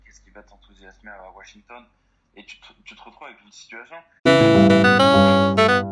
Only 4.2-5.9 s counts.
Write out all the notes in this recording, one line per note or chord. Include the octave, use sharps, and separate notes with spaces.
C#3 E3
A2
G2
E3
B3
C#4
G2
A3
B3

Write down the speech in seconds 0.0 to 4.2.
Qu'est-ce qui va t'enthousiasmer à Washington? Et tu te, tu te, retrouves avec une situation.